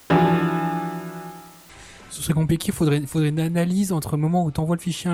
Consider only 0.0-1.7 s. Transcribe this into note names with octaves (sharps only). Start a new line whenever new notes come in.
E3 F3 D4 F#4